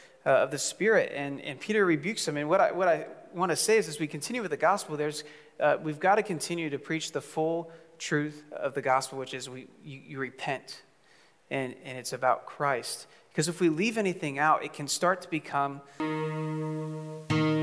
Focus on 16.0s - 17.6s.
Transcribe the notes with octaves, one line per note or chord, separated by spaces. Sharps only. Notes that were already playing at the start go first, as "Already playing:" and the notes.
Already playing: D#3
D#3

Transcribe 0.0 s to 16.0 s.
uh, of the Spirit. And, and Peter rebukes him. And what I, what I want to say is, as we continue with the gospel, there's, uh, we've got to continue to preach the full truth of the gospel, which is we, you, you repent, and, and it's about Christ. Because if we leave anything out, it can start to become